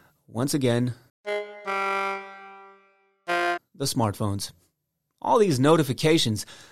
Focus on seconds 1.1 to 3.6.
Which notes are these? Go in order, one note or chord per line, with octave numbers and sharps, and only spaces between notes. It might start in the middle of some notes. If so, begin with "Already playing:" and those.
G#3
G3
F3